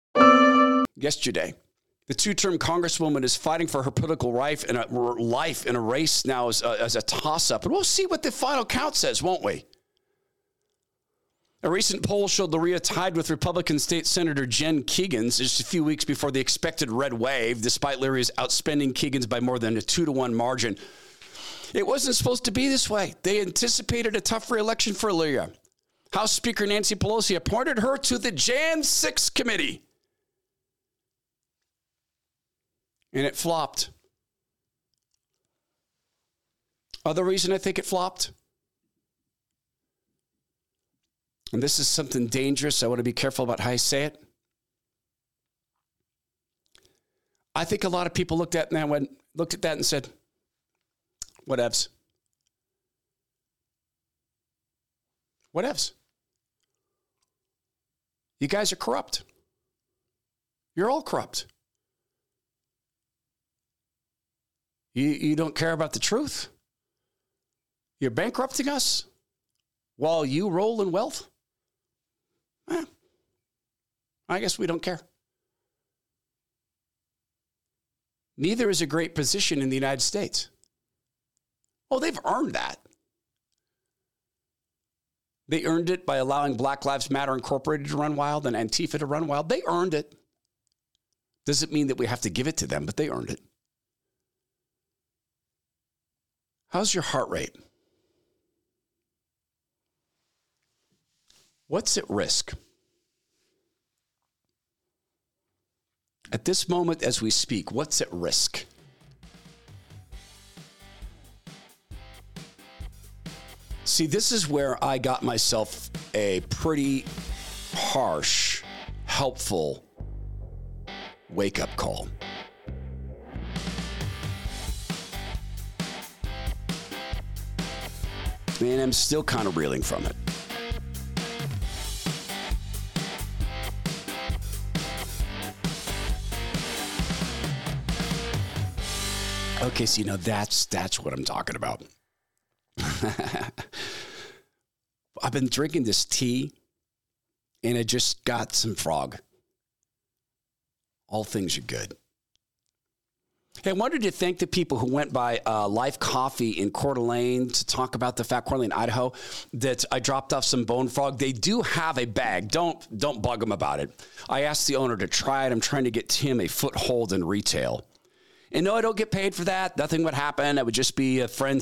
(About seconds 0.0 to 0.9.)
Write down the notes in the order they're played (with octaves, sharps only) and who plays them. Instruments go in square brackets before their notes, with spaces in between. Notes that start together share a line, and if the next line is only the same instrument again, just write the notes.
[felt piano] B3 C4 E6 [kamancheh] D5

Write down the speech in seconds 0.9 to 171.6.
yesterday. The two term Congresswoman is fighting for her political life in a, life in a race now as a, as a toss up. And we'll see what the final count says, won't we? A recent poll showed Luria tied with Republican State Senator Jen Kiggans just a few weeks before the expected red wave, despite Luria's outspending Kiggans by more than a two to one margin. It wasn't supposed to be this way. They anticipated a tough reelection for Luria. House Speaker Nancy Pelosi appointed her to the Jan 6 committee. And it flopped. Other reason I think it flopped and this is something dangerous. I want to be careful about how I say it. I think a lot of people looked at that when looked at that and said, "Whatevs." Whatevs. You guys are corrupt. You're all corrupt. You, you don't care about the truth. You're bankrupting us while you roll in wealth. Eh, I guess we don't care. Neither is a great position in the United States. Oh, they've earned that. They earned it by allowing Black Lives Matter Incorporated to run wild and Antifa to run wild. They earned it. Doesn't mean that we have to give it to them, but they earned it. How's your heart rate? What's at risk? At this moment, as we speak, what's at risk? See, this is where I got myself a pretty harsh, helpful wake up call. And I'm still kind of reeling from it. Okay, so you know that's that's what I'm talking about. I've been drinking this tea and I just got some frog. All things are good. Hey, I wanted to thank the people who went by uh, Life Coffee in Coeur d'Alene to talk about the fact, Coeur d'Alene, Idaho, that I dropped off some bone frog. They do have a bag. Don't don't bug them about it. I asked the owner to try it. I'm trying to get Tim a foothold in retail. And no, I don't get paid for that. Nothing would happen. I would just be a friend